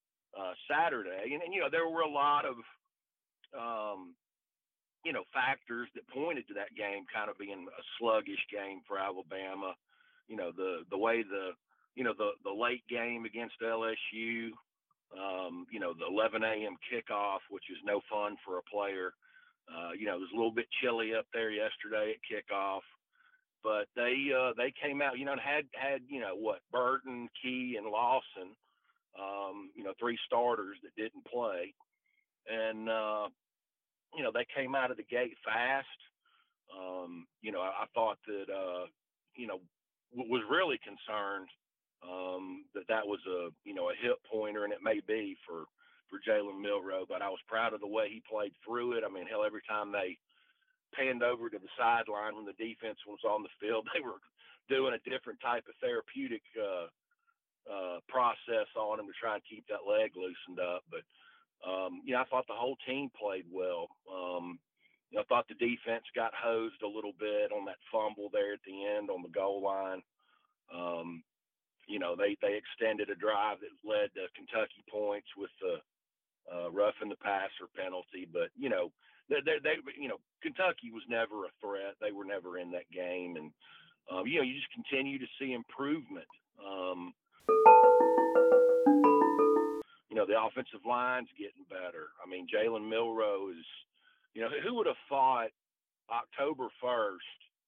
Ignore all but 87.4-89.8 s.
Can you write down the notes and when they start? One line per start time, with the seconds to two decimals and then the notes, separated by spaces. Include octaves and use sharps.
87.49 A4
87.66 B4 A5
87.83 B4
88.00 E4
88.18 E4
88.36 B4
88.52 B4
88.69 B4
88.86 D4
89.04 A4 B5
89.21 E4
89.39 A4
89.56 E4